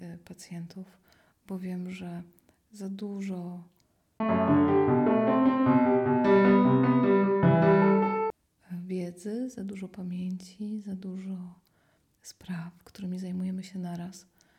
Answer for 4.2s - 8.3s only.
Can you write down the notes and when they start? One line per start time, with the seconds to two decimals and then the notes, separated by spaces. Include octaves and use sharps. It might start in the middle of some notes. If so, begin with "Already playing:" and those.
Already playing: A3
4.29 F#2
4.48 D3
4.68 G4
4.87 B2
5.06 A3
5.27 C4
5.46 C4
5.66 B2
5.85 G4
6.05 B2
6.24 G3
6.45 B3
6.64 C3
6.83 B3
7.03 G3
7.23 G3
7.43 E3
7.62 G3
7.82 A4
8.02 A4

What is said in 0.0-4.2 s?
e, pacjentów, bo wiem, że za dużo